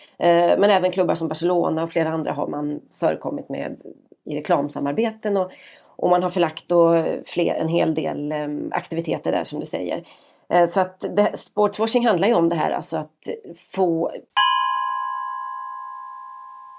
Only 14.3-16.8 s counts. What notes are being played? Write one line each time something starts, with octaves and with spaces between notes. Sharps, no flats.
G#5 B5 C6 G#6 F#7